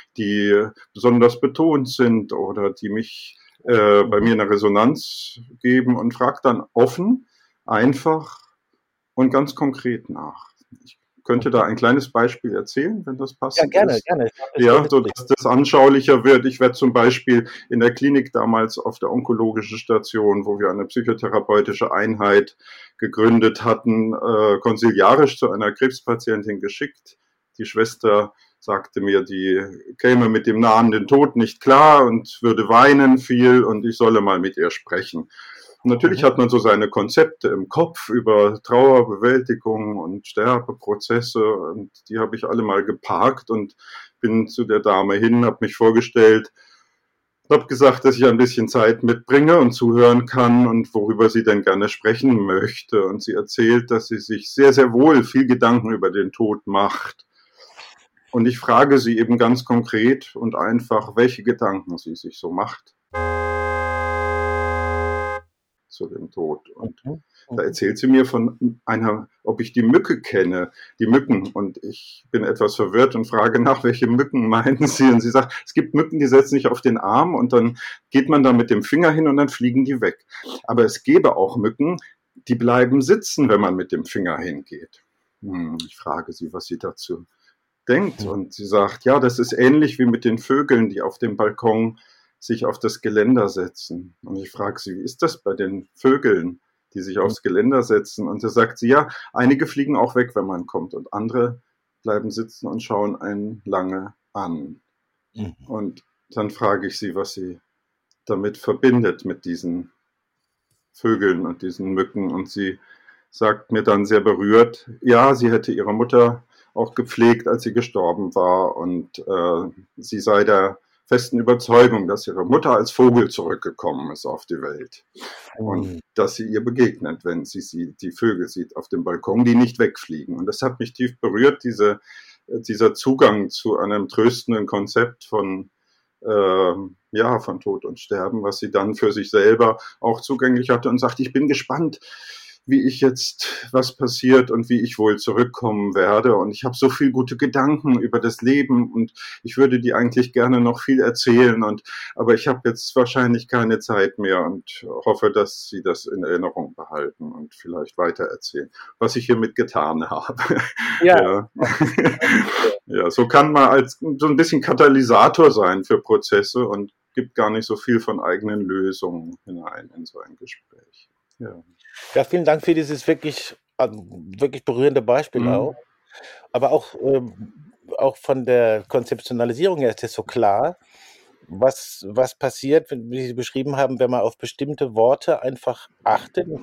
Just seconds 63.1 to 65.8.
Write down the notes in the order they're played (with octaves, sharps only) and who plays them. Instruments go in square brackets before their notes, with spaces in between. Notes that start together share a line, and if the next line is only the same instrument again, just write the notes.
[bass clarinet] E2 [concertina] G#4 C5